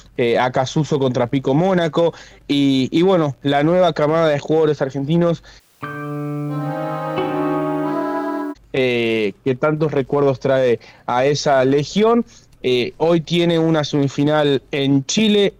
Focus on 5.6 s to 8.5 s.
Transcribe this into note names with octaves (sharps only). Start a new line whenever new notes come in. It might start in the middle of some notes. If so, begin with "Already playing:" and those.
D3 D6 G6
D#3 C4 C#4 D#4
D4 F#4
G#3 E4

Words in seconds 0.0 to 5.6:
eh, Acasuso contra Pico Mónaco y, y, bueno la nueva camada de jugadores argentinos